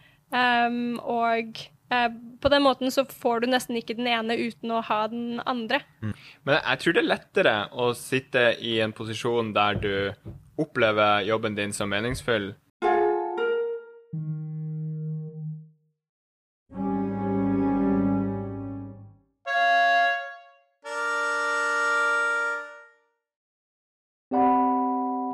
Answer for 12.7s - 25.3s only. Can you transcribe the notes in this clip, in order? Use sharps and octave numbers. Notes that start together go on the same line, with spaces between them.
F4 G#4 A4 F#5
A#4
D#3
G#1 G3 C#4
C#5 F5
D4 A#4
C4 G4 D5 F#5 B5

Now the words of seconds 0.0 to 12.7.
Um, og eh, på den måten så får du nesten ikke den ene uten å ha den andre. Men jeg, jeg tror det er lettere å sitte i en posisjon der du opplever jobben din som meningsfull,